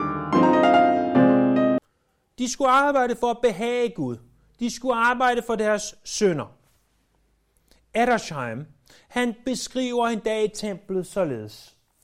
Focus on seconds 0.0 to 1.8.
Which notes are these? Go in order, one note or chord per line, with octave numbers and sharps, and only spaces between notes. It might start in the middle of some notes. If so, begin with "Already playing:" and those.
Already playing: D#2 D3 G3 D6
G2 F3 C4 D#4 C6
A#5
D#5
F5
F5
C3 F3 G#3 C4 D5
D#5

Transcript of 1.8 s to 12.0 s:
De skulle arbejde for at behage Gud. De skulle arbejde for deres sønder. Adersheim, han beskriver en dag i templet således,